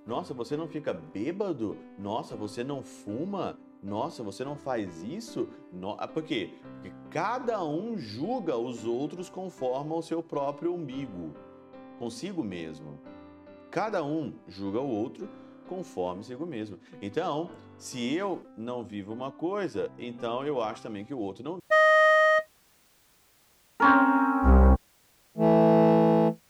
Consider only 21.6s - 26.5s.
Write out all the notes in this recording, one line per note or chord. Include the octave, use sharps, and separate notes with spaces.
D#5
C4 C#4 A#4
C2
E3 A3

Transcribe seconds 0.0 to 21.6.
Nossa, você não fica bêbado? Nossa, você não fuma? Nossa, você não faz isso? No... Ah, por quê? Porque cada um julga os outros conforme o seu próprio umbigo, consigo mesmo. Cada um julga o outro conforme sigo mesmo. Então, se eu não vivo uma coisa, então eu acho também que o outro não